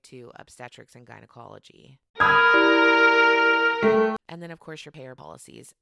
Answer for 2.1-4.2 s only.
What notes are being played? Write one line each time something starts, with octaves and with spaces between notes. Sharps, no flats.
A#4 B5 D#6 F6 G#6
E4 G4 D5
A3 G5